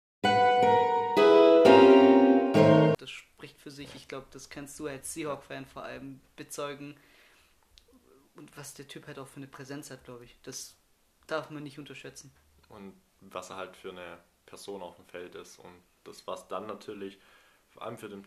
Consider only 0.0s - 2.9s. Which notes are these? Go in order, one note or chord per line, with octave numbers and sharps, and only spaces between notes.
B4 F#5
A#4
E4 G#4 B4
A#3 C4 C#4 F4 G4 A#4
D#3 A3 A#4 C5 C#5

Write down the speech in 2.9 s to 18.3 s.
Das spricht für sich. Ich glaube, das kannst du als Seahawk-Fan vor allem bezeugen und was der Typ halt auch für eine Präsenz hat, glaube ich. Das darf man nicht unterschätzen. Und was er halt für eine Person auf dem Feld ist und das, was dann natürlich, vor allem für dem